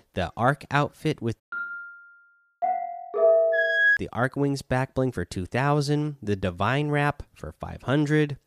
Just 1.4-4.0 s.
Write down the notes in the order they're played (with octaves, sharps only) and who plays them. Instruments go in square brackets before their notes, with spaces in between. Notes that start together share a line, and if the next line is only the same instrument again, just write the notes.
[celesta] F6
F5 F#5
G#4 A#4 E5
[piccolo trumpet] G#6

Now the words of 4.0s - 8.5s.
the Arc Wings Backbling for 2000, the Divine Wrap for 500,